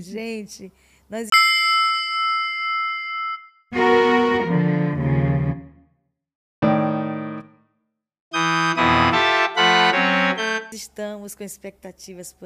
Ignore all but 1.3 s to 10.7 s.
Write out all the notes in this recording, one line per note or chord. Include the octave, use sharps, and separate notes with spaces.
E6 C7
B3 F#4 A#4
D3 F3
D#2 C#3 F3
A2 D#3 D5
E3 D#6 G6
F2 B2 E3 E4 D#6
F4 G4 A4 E5 A5
F3 A3 F4 F#5 B5 F#6
F#3 C4 C#4 C#5
A3 G6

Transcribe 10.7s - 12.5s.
estamos com expectativas